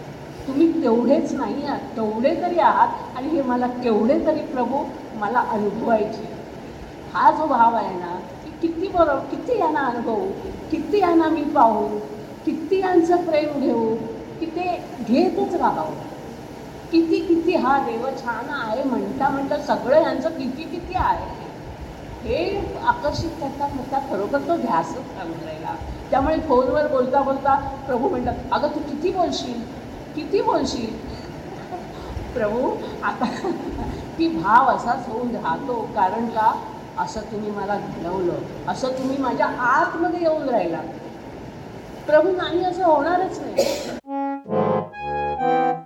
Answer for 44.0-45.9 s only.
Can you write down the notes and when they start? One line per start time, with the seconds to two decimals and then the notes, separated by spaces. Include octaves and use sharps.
44.06 C#4
44.47 G#2 D#3 F3 F#3 G#3 A3
44.93 D2 G#5
45.38 E3 B3 C4 G5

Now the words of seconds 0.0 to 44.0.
तुम्ही तेवढेच नाही आहात तेवढे तरी आहात आणि हे मला केवढे तरी प्रभू मला अनुभवायचे. हा जो भाव आहे ना की किती बरोबर किती यांना अनुभवू किती यांना मी पाहू किती यांचं प्रेम घेऊ की ते घेतच राहावं. किती किती हा देव छान आहे म्हणता म्हणता सगळं यांचं किती किती आहे. हे आकर्षित करता करता खरोखर तो ध्यासच चालू राहिला त्यामुळे फोनवर बोलता बोलता प्रभू म्हणतात अगं तू किती बोलशील? किती बोलशील? प्रभू आता की भाव असाच होऊन राहतो कारण का? असं तुम्ही मला घडवलं असं तुम्ही माझ्या आतमध्ये येऊन राहिला. प्रभू नाही असं होणारच नाही.